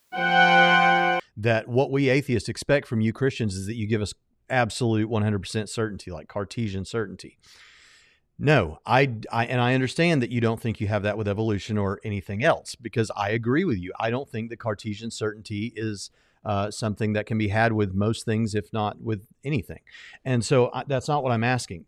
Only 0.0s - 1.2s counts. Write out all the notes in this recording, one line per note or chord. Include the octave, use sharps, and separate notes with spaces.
F3 C5 F#5 G5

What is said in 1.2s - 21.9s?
that what we atheists expect from you Christians is that you give us absolute 100% certainty, like Cartesian certainty. No, I, I, and I understand that you don't think you have that with evolution or anything else because I agree with you. I don't think that Cartesian certainty is uh, something that can be had with most things, if not with anything. And so I, that's not what I'm asking.